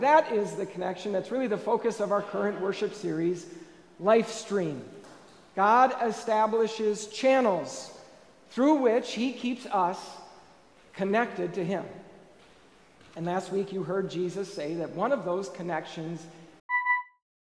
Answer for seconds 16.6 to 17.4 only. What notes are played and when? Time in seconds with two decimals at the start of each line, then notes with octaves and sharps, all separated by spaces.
16.70 B5
16.85 B5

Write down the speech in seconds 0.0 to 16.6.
that is the connection that's really the focus of our current worship series, Lifestream. God establishes channels through which He keeps us connected to Him. And last week you heard Jesus say that one of those connections